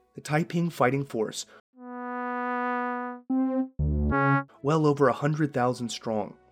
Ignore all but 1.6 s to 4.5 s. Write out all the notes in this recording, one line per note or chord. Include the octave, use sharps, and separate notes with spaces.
B3
C4
D2
C#3 C#4